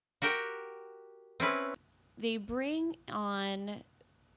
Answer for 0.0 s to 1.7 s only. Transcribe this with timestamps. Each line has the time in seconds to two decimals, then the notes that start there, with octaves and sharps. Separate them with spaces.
0.22 F#4 G4 A#4 G5
1.40 C4 C#4 E4 B4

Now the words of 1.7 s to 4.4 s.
they bring on